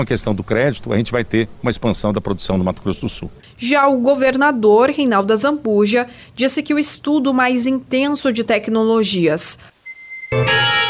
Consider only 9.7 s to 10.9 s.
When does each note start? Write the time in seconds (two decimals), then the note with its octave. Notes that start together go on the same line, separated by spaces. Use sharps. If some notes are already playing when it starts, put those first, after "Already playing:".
9.86 C7
10.32 B2 A4 C5 D6
10.48 A#4 G#5 E6 F#7